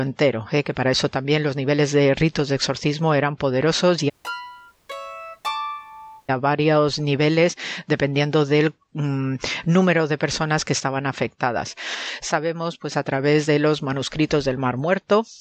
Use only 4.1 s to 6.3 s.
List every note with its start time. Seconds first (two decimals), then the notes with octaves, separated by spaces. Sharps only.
4.25 B5 F6
4.89 C#5 E5
5.45 A5 C#6 D6